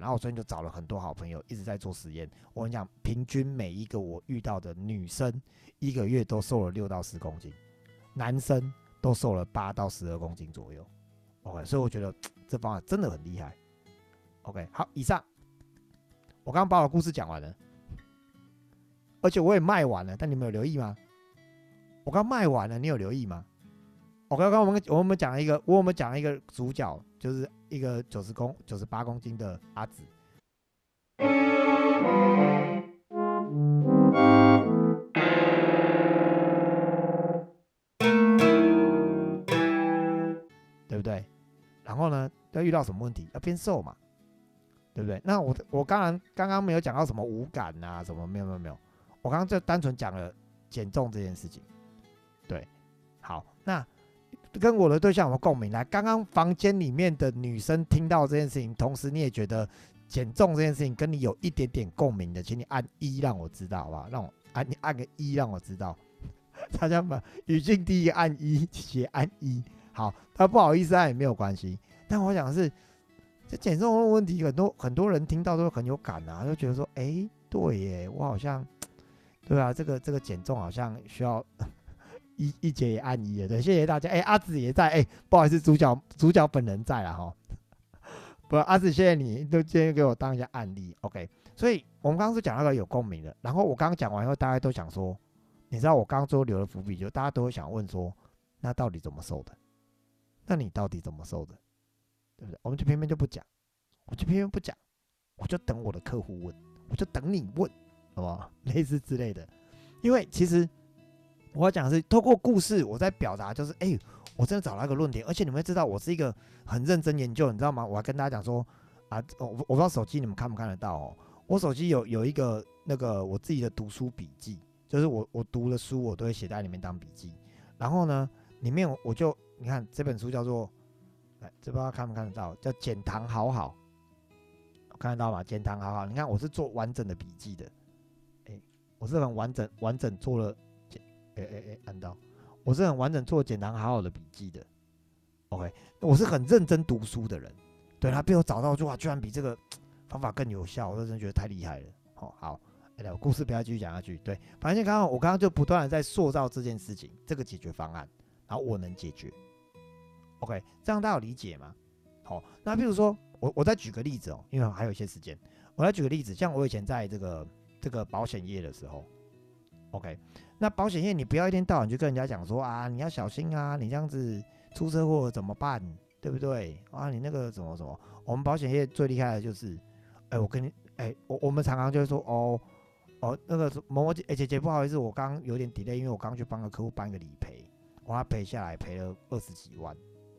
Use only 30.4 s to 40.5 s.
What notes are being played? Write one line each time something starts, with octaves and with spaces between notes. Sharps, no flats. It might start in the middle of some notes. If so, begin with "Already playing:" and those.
C#4 D4 A4
F3 G3 B3
D3
G#3 F4
D3
D#3 G3 B3 C4
G#2 C4 D#4 G4 F5 C#6
E3 A3 B3
D#3 F3
A3 A#3
F#2 D#3 E4
E3 G3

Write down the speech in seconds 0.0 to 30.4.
然后我最近就找了很多好朋友，一直在做实验。我跟你讲，平均每一个我遇到的女生，一个月都瘦了六到十公斤，男生都瘦了八到十二公斤左右。OK，所以我觉得 这方法真的很厉害。OK，好，以上 我刚刚把我的故事讲完了，而且我也卖完了，但你们有留意吗？我刚卖完了，你有留意吗？我刚刚我们我们讲了一个，我们讲了一个主角，就是一个九十公九十八公斤的阿紫，